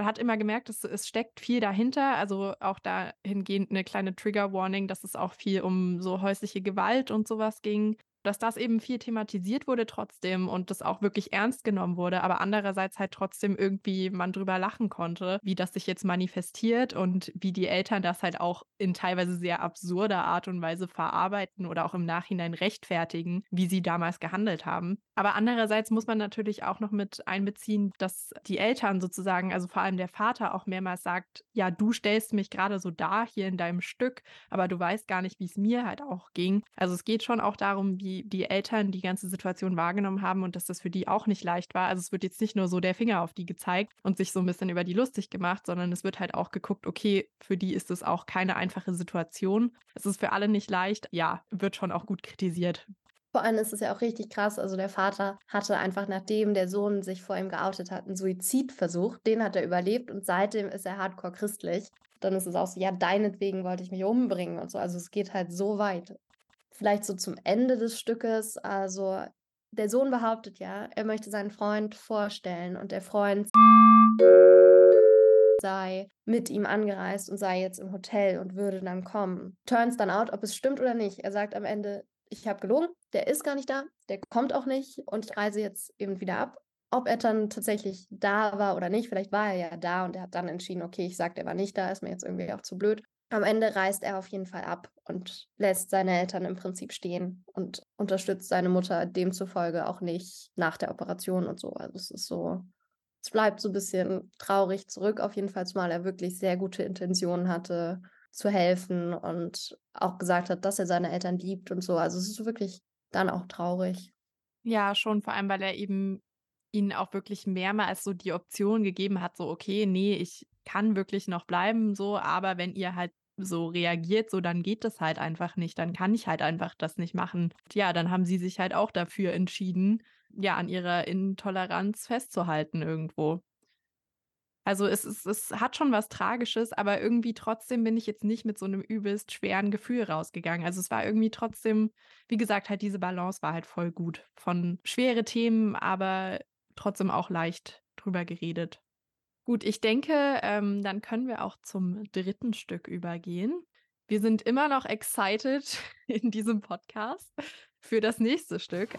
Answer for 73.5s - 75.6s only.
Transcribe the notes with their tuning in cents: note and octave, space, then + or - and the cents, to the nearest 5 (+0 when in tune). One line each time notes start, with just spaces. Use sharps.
A3 +0 D6 +0
F#4 +0 A#4 +0 C#5 -15
A4 +0 C5 +45